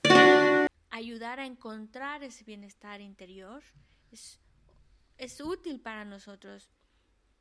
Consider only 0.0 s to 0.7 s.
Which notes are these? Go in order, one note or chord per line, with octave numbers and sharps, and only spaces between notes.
D5
F#4
D4